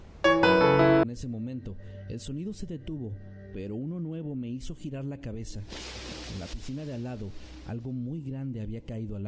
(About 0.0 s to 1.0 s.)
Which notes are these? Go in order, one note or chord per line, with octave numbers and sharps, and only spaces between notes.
E3 C#5
F#2 B4
C#3 A4
E4